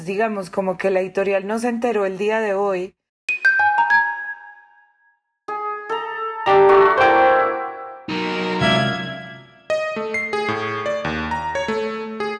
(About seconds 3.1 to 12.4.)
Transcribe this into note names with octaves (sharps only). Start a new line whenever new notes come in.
D#7
G6
G#5
A#5
G#6
G#4
A4 A#5
G3 D4 G4 A#5
A3 D4 F#4
A#3 E4 C5 G5
F#3 D#4 A#4
C3 G#3 C#4 F4 D5 E5 G#6
D#5
A3
C7
G#4
A2
D5
D#2
A#5
C#5
A3
G#4